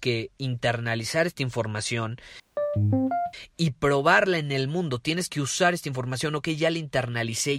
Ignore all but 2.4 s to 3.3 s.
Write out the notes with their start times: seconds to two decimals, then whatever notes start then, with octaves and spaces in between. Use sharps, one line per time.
2.57 D5
2.76 G#2
2.93 C4
3.11 F5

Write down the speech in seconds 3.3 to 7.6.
y probarla en el mundo, tienes que usar esta información, ok, ya la internalicé,